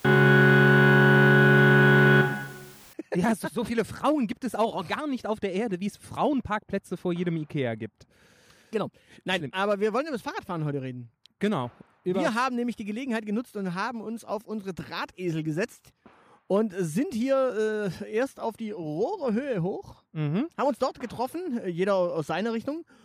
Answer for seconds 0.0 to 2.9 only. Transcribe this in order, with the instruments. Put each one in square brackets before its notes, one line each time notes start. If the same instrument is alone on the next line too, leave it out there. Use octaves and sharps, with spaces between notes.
[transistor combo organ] C#3 G#3 F#4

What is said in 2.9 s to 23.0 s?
ja so, so viele Frauen gibt es auch gar nicht auf der Erde, wie es Frauenparkplätze vor jedem Ikea gibt. Genau. Nein, Schlimm. aber wir wollen über das Fahrradfahren heute reden. Genau. Über, Wir haben nämlich die Gelegenheit genutzt und haben uns auf unsere Drahtesel gesetzt und sind hier äh, erst auf die Rohre Höhe hoch, mhm. haben uns dort getroffen, äh, jeder aus seiner Richtung,